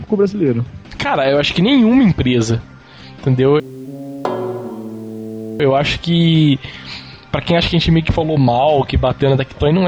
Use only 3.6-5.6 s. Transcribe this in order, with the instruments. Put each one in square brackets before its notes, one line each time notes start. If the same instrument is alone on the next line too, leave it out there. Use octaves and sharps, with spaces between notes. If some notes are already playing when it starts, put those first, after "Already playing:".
Already playing: [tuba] C3
C#3
[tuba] A#2 [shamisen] F#3
[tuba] A2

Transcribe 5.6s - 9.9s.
Eu acho que. Pra quem acha que a gente meio que falou mal, que bateu na Tectoy, não